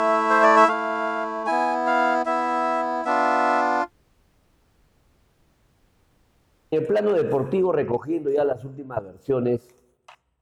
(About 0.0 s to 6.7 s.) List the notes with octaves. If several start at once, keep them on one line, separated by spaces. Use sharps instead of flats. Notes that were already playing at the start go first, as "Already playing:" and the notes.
Already playing: A3 E4 E5
C5
D5
E5
A3 E4 F5
B3 E4 G#5
F5
B3 E4 E5
B3 D4 F4 E5